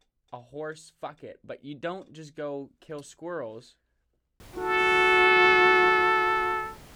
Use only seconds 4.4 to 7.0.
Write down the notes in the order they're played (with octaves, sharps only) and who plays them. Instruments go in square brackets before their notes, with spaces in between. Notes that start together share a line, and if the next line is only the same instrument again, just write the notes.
[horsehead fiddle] F#4 [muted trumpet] A4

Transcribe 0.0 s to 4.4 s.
a horse, fuck it. But you don't just go kill squirrels